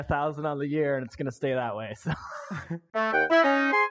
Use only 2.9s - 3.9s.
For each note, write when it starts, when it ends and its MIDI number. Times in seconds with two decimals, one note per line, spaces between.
2.94 3.10 57
3.13 3.23 39
3.13 3.23 78
3.13 3.23 79
3.30 3.39 64
3.43 3.70 61
3.43 3.70 63
3.71 3.83 68
3.71 3.83 72
3.71 3.83 80
3.71 3.83 84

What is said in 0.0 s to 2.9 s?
a thousand on the year, and it's going to stay that way. So